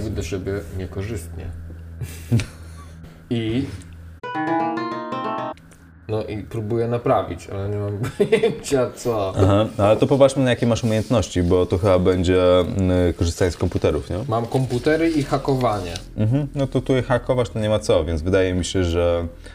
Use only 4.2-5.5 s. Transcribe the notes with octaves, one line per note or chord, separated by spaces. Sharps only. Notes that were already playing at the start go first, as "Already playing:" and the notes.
B4
D#3
E3
A#3
F4
D#4
C4
A3
D#4